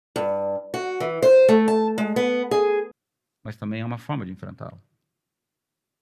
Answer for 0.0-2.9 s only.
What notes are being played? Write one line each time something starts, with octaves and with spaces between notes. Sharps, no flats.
G2
F#4
E3
C5
A3
A5
G#3
B3
G#4